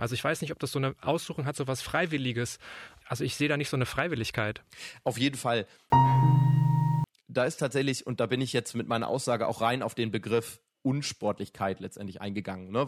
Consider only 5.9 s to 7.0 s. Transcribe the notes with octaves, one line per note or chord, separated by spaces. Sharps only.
C3 A#5
D#3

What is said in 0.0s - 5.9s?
Also ich weiß nicht, ob das so eine Aussuchung hat, so was Freiwilliges. Also ich sehe da nicht so eine Freiwilligkeit. Auf jeden Fall.